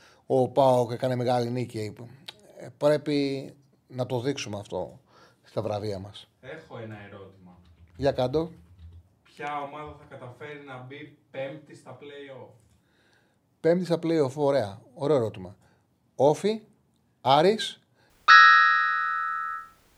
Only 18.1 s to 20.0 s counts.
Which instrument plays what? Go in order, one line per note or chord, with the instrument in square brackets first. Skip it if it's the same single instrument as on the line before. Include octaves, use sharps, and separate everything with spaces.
[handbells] D#6 E6 F#6 G#6 A#6